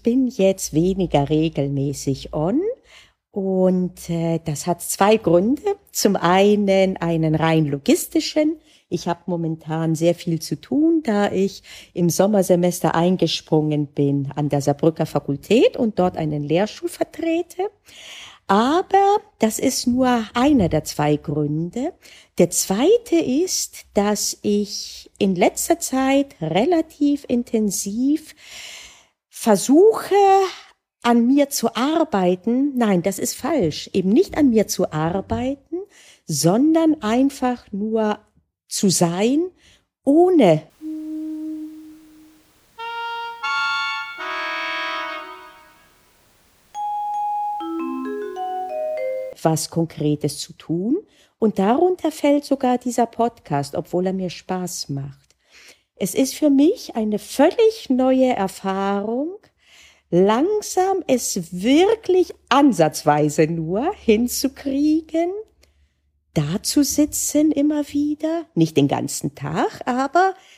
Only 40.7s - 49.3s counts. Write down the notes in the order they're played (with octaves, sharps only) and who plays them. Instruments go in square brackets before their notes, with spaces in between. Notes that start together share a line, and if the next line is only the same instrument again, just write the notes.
[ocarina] D#4
[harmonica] A#4
A5 C#6 F6
D#4 E4 F#4
[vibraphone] G#5
G#5
E4
C4
G#4
F#4
F#5
D#5
C5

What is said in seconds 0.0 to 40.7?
bin jetzt weniger regelmäßig on und äh, das hat zwei Gründe. Zum einen einen rein logistischen. Ich habe momentan sehr viel zu tun, da ich im Sommersemester eingesprungen bin an der Saarbrücker Fakultät und dort einen Lehrstuhl vertrete. Aber das ist nur einer der zwei Gründe. Der zweite ist, dass ich in letzter Zeit relativ intensiv versuche, an mir zu arbeiten. Nein, das ist falsch. Eben nicht an mir zu arbeiten, sondern einfach nur zu sein, ohne